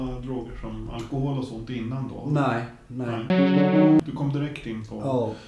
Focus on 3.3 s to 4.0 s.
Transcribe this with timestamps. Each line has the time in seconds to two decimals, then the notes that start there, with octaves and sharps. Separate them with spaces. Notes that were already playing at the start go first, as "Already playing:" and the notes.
Already playing: F#3
3.38 C#3
3.56 D3
3.73 D#3